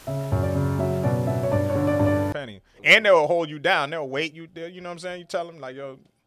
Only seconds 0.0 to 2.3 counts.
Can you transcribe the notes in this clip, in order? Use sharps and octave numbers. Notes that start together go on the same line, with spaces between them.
C#3 E5
F#2
D5
C#3
F#3 E5
B2 D5
B2 E5
C#5
G2 D5
C#5
D3
D5
G2
D5